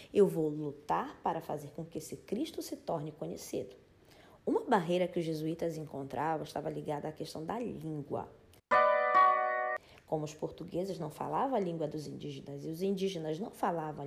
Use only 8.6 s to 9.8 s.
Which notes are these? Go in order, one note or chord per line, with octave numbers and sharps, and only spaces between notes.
B4 D5 D#5 F#5
F#4